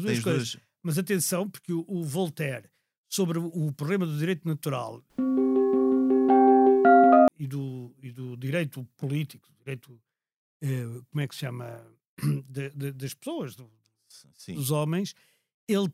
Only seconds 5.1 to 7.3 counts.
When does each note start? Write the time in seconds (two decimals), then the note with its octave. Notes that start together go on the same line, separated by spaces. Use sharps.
5.18 C4
5.37 G4
5.56 G4
5.73 C4
5.92 C4
6.10 G4
6.29 C4 G4 G5
6.48 G4
6.67 G4
6.85 C4 F5 F6
7.04 C4
7.12 D#5 D#6